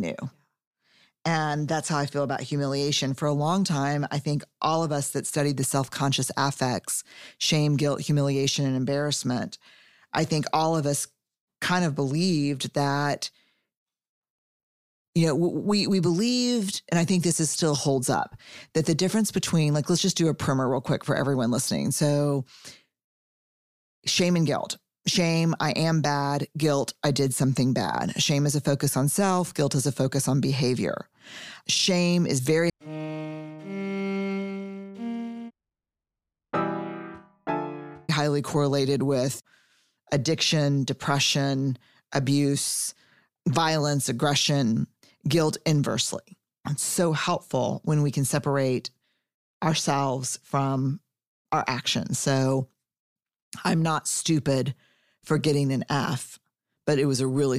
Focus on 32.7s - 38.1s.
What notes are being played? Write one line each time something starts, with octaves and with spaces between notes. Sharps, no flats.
D#3
G3
A#3
B2 E3 G3 D#6 E6
D3 F3 E5 G#5 A5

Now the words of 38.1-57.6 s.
highly correlated with addiction depression abuse violence aggression guilt inversely it's so helpful when we can separate ourselves from our actions. So I'm not stupid for getting an F, but it was a really